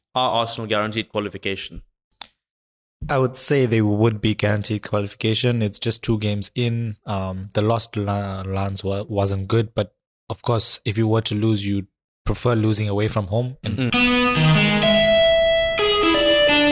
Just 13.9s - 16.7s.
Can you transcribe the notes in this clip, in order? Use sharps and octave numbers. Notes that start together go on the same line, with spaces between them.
B3
D#3
G#3
E5
G#4
E4
D5
D4